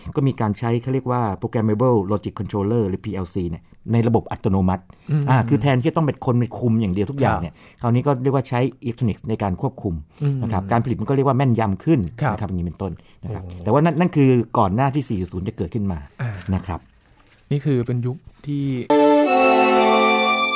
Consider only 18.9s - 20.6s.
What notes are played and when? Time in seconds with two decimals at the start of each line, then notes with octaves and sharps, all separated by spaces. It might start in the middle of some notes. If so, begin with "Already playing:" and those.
Already playing: D4 A4
19.28 A3 C4 F#4 E6
19.77 D6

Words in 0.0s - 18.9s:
ก็มีการใช้เขาเรียกว่า programmable logic controller หรือ PLC เนี่ยในระบบอัตโนมัติ อ่าคือแทนที่จะต้องเป็นคนไปคุมอย่างเดียวทุกอย่างเนี่ยคราวนี้ก็เรียกว่าใช้อิเล็กทรอนิกส์ในการควบคุมนะครับการผลิตมันก็เรียกว่าแม่นยำขึ้นครับนะครับอย่างนี้เป็นต้น นะครับแต่ว่านั่นนั่นคือก่อนหน้าที่ 4.0 จะเกิดขึ้นมาอ่านะครับ นี่คือเป็นยุคที่